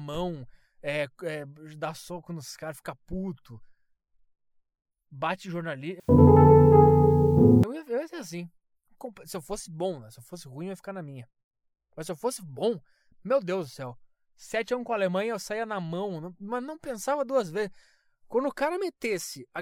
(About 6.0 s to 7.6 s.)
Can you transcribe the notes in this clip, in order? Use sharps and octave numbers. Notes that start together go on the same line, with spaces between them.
F2 D3 F3 B3 B4
A4
G#4
A4
G#4
A2 F3 B3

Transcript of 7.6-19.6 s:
Eu eu ia ser assim. Se eu fosse bom, né? se eu fosse ruim, eu ia ficar na minha. Mas se eu fosse bom, meu Deus do céu. 7 a 1 com a Alemanha, eu saía na mão, não, mas não pensava duas vezes. Quando o cara metesse.